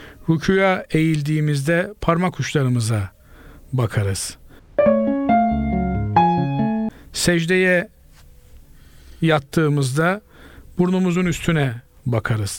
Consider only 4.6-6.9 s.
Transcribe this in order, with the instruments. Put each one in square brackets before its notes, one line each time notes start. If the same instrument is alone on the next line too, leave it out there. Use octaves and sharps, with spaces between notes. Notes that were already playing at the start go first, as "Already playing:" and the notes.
[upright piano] D5
[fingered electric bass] A3 [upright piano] C#5
[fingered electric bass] C#4
[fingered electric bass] A3 [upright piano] F5
[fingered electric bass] C#2
F#3
G#2
[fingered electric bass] F3 [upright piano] G#5
[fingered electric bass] C#3
A3